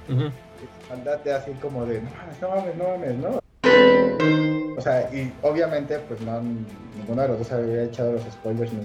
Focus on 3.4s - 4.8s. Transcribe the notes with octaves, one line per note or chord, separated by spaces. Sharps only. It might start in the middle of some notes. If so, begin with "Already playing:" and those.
E1 C4 A4 B4
D#3 C5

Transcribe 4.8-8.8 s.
O sea, y obviamente, pues no, ninguno de los dos había echado los spoilers ni